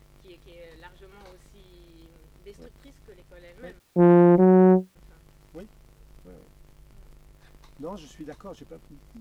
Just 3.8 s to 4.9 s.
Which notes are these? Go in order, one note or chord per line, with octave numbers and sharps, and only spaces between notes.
F3
F#3